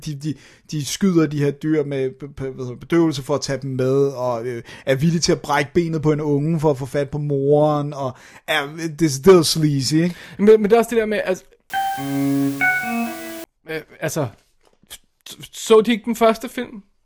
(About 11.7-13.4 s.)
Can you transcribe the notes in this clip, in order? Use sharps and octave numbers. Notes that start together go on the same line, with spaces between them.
G5
C#3
F#5
A#3
E4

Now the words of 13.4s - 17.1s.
øh, altså så de ikke den første film?